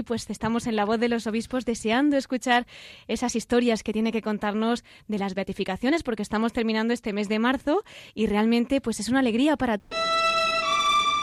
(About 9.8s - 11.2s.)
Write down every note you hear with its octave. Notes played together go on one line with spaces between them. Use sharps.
E5 E6
D6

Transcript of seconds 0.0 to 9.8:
pues estamos en la voz de los obispos deseando escuchar esas historias que tiene que contarnos de las beatificaciones, porque estamos terminando este mes de marzo y realmente pues es una alegría para